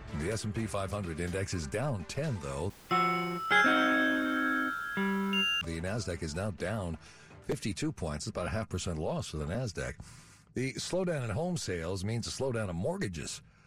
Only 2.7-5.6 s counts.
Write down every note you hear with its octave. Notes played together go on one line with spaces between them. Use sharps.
F3 F#4 E6
F#3 G#4 F6 G6 G#6
C4 D#4 F#4
G3
F7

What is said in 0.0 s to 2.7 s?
The S&P 500 index is down 10, though.